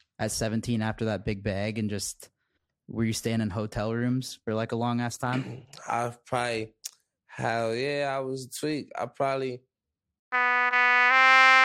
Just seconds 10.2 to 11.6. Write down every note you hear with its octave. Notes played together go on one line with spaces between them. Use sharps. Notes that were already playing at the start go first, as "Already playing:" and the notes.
B3
B3
C4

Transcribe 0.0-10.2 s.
at 17 after that big bag and just were you staying in hotel rooms for like a long ass time? I probably, hell yeah, I was a tweak. I probably,